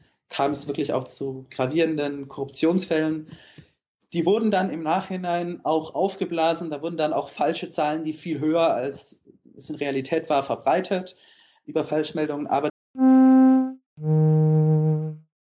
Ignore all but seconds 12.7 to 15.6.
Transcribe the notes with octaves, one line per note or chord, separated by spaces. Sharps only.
C4
D#3